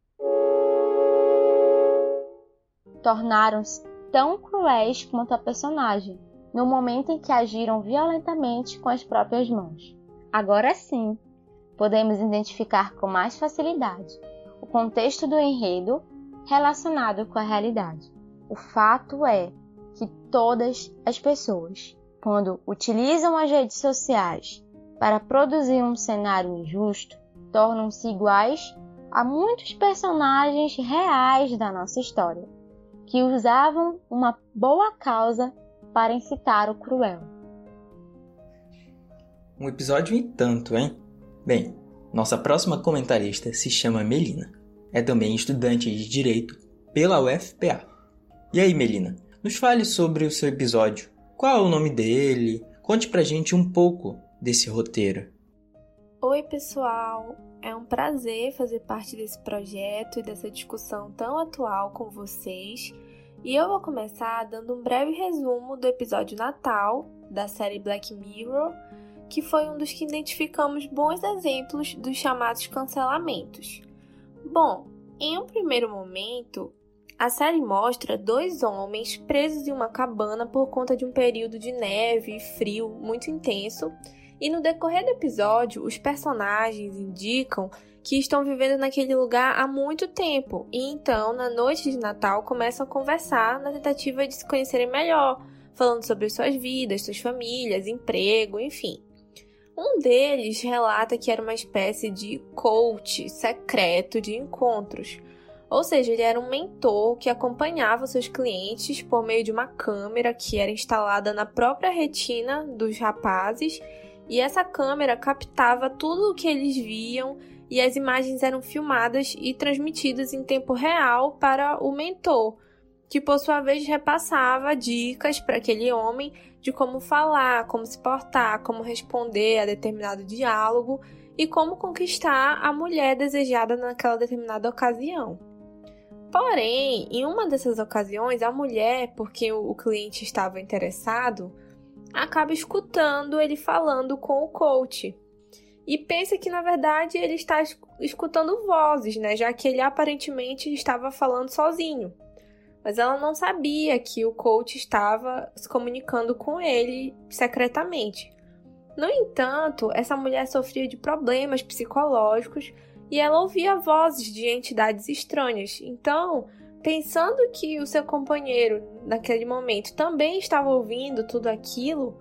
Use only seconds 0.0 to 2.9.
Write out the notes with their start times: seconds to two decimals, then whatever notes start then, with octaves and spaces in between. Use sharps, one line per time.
0.22 C#4 F4 G#4 A4 C#5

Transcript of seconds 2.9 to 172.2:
tornaram-se tão cruéis quanto a personagem no momento em que agiram violentamente com as próprias mãos. Agora sim, podemos identificar com mais facilidade o contexto do enredo relacionado com a realidade. O fato é que todas as pessoas, quando utilizam as redes sociais para produzir um cenário injusto, tornam-se iguais a muitos personagens reais da nossa história, que usavam uma boa causa para incitar o cruel. Um episódio e tanto, hein? Bem, nossa próxima comentarista se chama Melina. É também estudante de Direito pela UFPA. E aí, Melina, nos fale sobre o seu episódio. Qual é o nome dele? Conte pra gente um pouco desse roteiro. Oi, pessoal! É um prazer fazer parte desse projeto e dessa discussão tão atual com vocês. E eu vou começar dando um breve resumo do episódio Natal da série Black Mirror, que foi um dos que identificamos bons exemplos dos chamados cancelamentos. Bom, em um primeiro momento, a série mostra dois homens presos em uma cabana por conta de um período de neve e frio muito intenso, e no decorrer do episódio, os personagens indicam que estão vivendo naquele lugar há muito tempo, e então, na noite de Natal, começam a conversar na tentativa de se conhecerem melhor, falando sobre suas vidas, suas famílias, emprego, enfim. Um deles relata que era uma espécie de coach secreto de encontros ou seja, ele era um mentor que acompanhava seus clientes por meio de uma câmera que era instalada na própria retina dos rapazes, e essa câmera captava tudo o que eles viam e as imagens eram filmadas e transmitidas em tempo real para o mentor, que por sua vez repassava dicas para aquele homem de como falar, como se portar, como responder a determinado diálogo e como conquistar a mulher desejada naquela determinada ocasião. Porém, em uma dessas ocasiões, a mulher, porque o cliente estava interessado, acaba escutando ele falando com o coach. E pensa que na verdade ele está escutando vozes, né? Já que ele aparentemente estava falando sozinho. Mas ela não sabia que o coach estava se comunicando com ele secretamente. No entanto, essa mulher sofria de problemas psicológicos e ela ouvia vozes de entidades estranhas. Então, pensando que o seu companheiro naquele momento também estava ouvindo tudo aquilo,